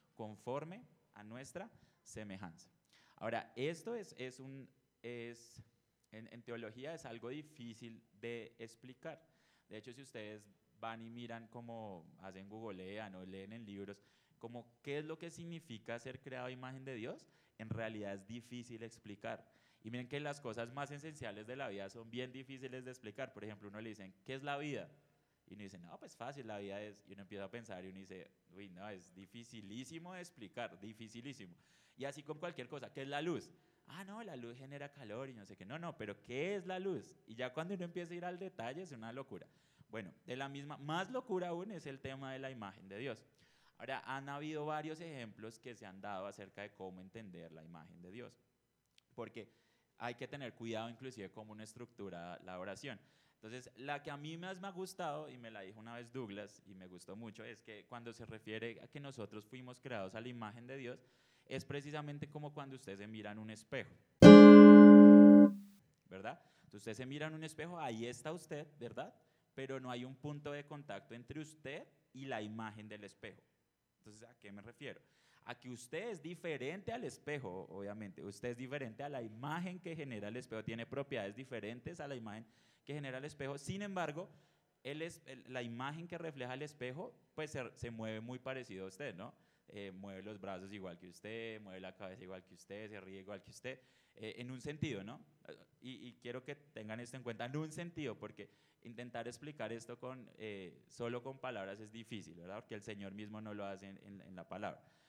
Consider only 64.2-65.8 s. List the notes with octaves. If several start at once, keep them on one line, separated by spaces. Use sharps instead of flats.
G#3 D4 C5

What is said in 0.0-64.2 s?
conforme a nuestra semejanza. Ahora, esto es, es un, es, en, teología es algo difícil de explicar. De hecho, si ustedes van y miran como hacen googlean o leen en libros, como qué es lo que significa ser creado a imagen de Dios, en realidad es difícil explicar. Y miren que las cosas más esenciales de la vida son bien difíciles de explicar. Por ejemplo, uno le dicen, ¿qué es la vida? Y uno dice, no, pues fácil, la vida es, y uno empieza a pensar y uno dice, uy, no, es dificilísimo de explicar, dificilísimo. Y así con cualquier cosa, ¿qué es la luz? Ah, no, la luz genera calor y no sé qué. No, no, pero ¿qué es la luz? Y ya cuando uno empieza a ir al detalle es una locura. Bueno, de la misma, más locura aún es el tema de la imagen de Dios. Ahora, han habido varios ejemplos que se han dado acerca de cómo entender la imagen de Dios, porque hay que tener cuidado inclusive cómo una estructura la oración. Entonces, la que a mí más me ha gustado, y me la dijo una vez Douglas, y me gustó mucho, es que cuando se refiere a que nosotros fuimos creados a la imagen de Dios, es precisamente como cuando usted se mira en un espejo,